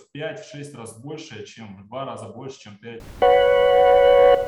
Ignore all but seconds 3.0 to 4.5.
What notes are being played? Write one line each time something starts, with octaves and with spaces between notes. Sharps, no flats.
B4 C#5 F#5